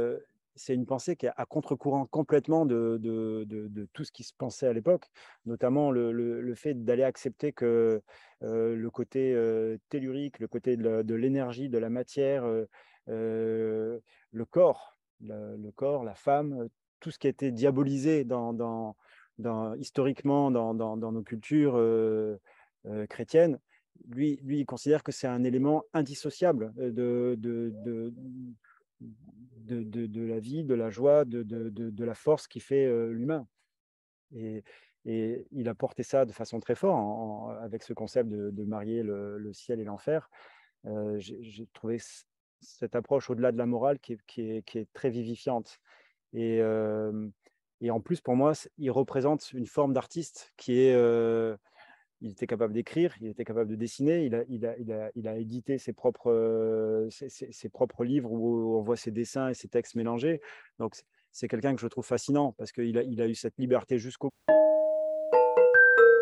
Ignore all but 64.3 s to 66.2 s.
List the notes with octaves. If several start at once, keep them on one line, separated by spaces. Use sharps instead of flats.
D#4 D#5
B4 A5
B4
G6
A#4 E6